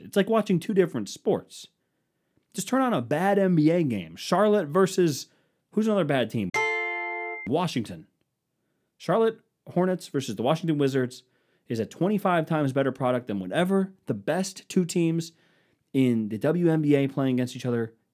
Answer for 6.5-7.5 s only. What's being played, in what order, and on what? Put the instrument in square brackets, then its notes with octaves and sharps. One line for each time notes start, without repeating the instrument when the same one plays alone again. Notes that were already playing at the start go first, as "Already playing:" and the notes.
[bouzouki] F4 A4 [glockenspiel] C7